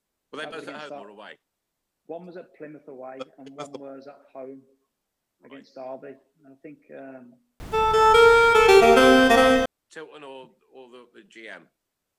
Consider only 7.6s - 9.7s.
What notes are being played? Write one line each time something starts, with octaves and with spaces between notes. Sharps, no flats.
A4
A4
A#4
A4
G4
A#3
C4
A#3
C4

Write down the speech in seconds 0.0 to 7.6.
Well, they That both at home our- or away? One was at Plymouth away and one was at home against Derby. And I think um,